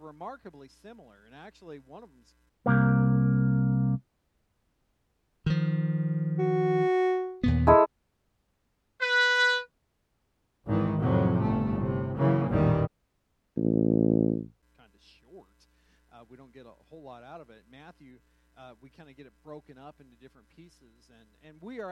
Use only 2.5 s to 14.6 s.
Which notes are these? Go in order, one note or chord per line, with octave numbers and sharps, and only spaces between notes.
C2 A#3
D#3 F3
F#4
D#2 A#2 B3
G#3 E4 A4
B4
G#1 D#3 E3
F2 A2 C3 F#3
G1 A3
A2 C3
C#3 E3 F#3 A#3
A1 E2 A#2 D#3 G3
A1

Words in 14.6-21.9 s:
kind of short. Uh, we don't get a whole lot out of it. Matthew, uh, we kind of get it broken up into different pieces. And, and we are